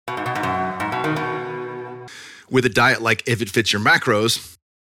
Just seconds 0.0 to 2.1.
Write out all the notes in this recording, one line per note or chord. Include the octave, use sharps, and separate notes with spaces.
B2
G#2
B2
G#2
F#2
G#2
B2
D#3
B2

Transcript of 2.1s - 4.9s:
with a diet like if it fits your macros